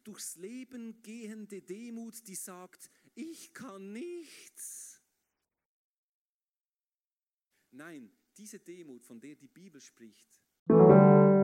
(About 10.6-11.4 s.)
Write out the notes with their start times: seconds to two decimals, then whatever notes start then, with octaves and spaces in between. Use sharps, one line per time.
10.69 E3 A3
10.79 F#3
10.89 D3 G3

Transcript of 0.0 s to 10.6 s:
durchs Leben gehende Demut, die sagt, ich kann nichts. Nein, diese Demut, von der die Bibel spricht,